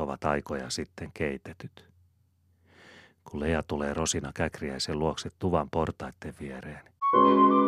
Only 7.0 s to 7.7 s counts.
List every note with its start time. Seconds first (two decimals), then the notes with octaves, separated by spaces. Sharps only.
7.02 C#6
7.13 G#3 C#4 F#4 B4 C6
7.50 D6